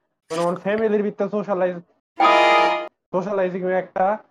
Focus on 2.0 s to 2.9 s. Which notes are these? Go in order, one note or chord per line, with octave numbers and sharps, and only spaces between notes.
E4 F4 G#4 A#4 D5 D#5 G5 D#6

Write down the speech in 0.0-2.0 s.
জনগণ ফ্যামিলির ভিত্তিতে সোশ্যালাইজ